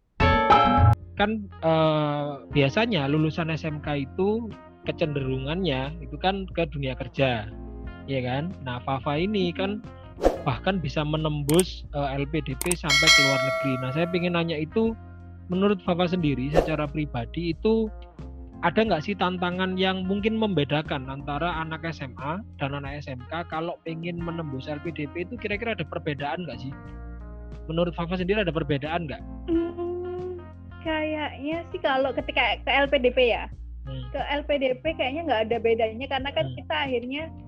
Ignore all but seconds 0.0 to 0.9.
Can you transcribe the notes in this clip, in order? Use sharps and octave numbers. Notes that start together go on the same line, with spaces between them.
E2 C3 A4 C#5 D5
A#3
A#2 G5 G#5 E6
G3 B3
F2 A2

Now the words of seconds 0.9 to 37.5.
kan eh, biasanya lulusan SMK itu kecenderungannya itu kan ke dunia kerja, ya kan? Nah Fafa ini kan bahkan bisa menembus eh, LPDP sampai ke luar negeri. Nah saya ingin nanya itu menurut Fafa sendiri secara pribadi itu ada nggak sih tantangan yang mungkin membedakan antara anak SMA dan anak SMK kalau pengen menembus LPDP itu kira-kira ada perbedaan nggak sih? Menurut Fafa sendiri ada perbedaan nggak? Hmm, kayaknya sih kalau ketika ke LPDP ya, hmm. ke LPDP kayaknya nggak ada bedanya karena kan hmm. kita akhirnya